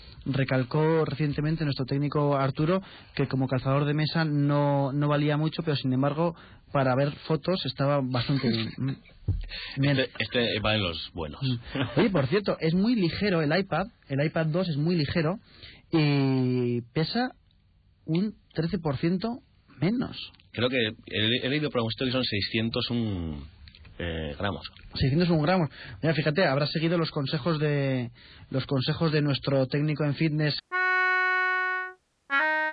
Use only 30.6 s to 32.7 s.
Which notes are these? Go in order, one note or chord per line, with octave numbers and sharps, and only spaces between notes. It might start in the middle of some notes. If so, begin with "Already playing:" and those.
F#4
C#4
D#4